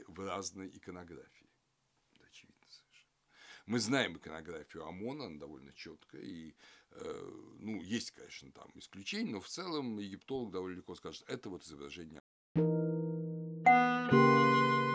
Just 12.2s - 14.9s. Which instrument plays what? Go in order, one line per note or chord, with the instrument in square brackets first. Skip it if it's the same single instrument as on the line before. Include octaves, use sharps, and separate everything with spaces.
[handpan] E3 D#4 A#4
[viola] B3 [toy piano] F#5
[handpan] C#3 A#3 G4 [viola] B4 C6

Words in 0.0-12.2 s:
в разной иконографии. Очевидно совершенно. Мы знаем иконографию Амона, она довольно четкая, и Э, ну, есть, конечно, там исключения, но в целом египтолог довольно легко скажет, это вот изображение